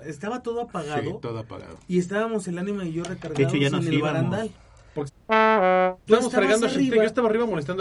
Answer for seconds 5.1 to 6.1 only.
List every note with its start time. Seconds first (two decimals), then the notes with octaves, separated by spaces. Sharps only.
5.30 A3
5.59 F#3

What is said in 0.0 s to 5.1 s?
estaba todo apagado. Sí, todo apagado. Y estábamos el ánima y yo recargados De hecho, ya nos en el íbamos. barandal. Porque